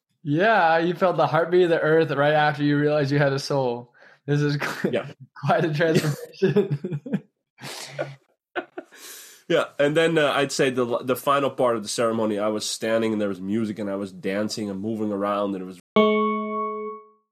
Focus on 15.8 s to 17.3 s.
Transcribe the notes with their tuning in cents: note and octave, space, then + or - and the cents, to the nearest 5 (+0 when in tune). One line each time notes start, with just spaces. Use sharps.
G#3 +45 C#6 +0